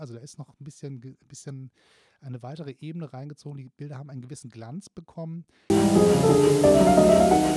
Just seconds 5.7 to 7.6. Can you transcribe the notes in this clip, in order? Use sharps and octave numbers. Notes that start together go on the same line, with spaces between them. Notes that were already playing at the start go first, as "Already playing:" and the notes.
Already playing: G#2 E3 G4
G3
F2 G#4
C#3
A4
D3 G#4
D3
C2 D5
E5
F#3
F5
D2 D#5
E5
D2
F5
D#3 F#5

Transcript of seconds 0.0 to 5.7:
Also da ist noch ein bisschen, ein bisschen eine weitere Ebene reingezogen. Die Bilder haben einen gewissen Glanz bekommen